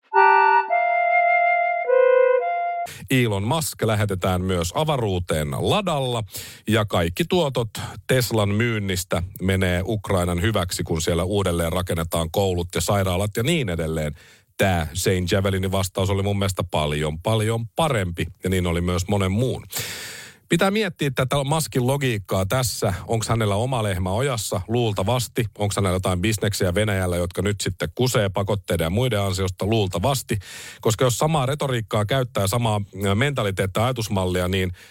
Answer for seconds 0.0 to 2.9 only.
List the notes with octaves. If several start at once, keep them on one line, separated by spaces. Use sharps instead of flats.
G4 A5 A#5 F#6
E5 F5
B4 C5
F5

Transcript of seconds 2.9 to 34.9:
Elon Musk lähetetään myös avaruuteen ladalla ja kaikki tuotot Teslan myynnistä menee Ukrainan hyväksi, kun siellä uudelleen rakennetaan koulut ja sairaalat ja niin edelleen tämä Saint Javelinin vastaus oli mun mielestä paljon, paljon parempi. Ja niin oli myös monen muun. Pitää miettiä tätä Maskin logiikkaa tässä. Onko hänellä oma lehmä ojassa? Luultavasti. Onko hänellä jotain bisneksiä Venäjällä, jotka nyt sitten kusee pakotteiden ja muiden ansiosta? Luultavasti. Koska jos samaa retoriikkaa käyttää, samaa mentaliteettia ajatusmallia, niin